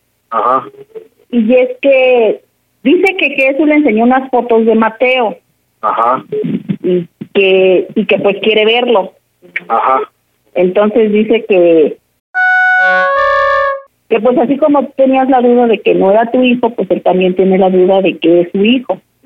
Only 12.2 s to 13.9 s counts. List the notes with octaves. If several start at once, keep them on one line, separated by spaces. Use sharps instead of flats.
F#5
C#5
D5